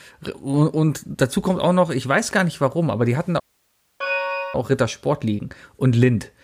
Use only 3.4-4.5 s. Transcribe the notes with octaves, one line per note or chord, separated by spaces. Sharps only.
C#5 A#5 C#6 F#6 D#7